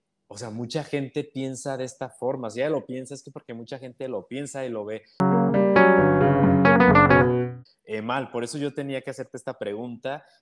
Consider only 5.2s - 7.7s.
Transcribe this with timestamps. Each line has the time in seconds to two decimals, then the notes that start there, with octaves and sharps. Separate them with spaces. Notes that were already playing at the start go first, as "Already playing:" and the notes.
Already playing: C#3 F#3
5.32 A#3
5.54 G3
5.76 F#3 C#4
5.98 G1
6.21 C#3
6.43 F#2
6.65 A#3 C#4
6.80 B3
6.88 F#1
6.95 D4
7.09 B2 C#4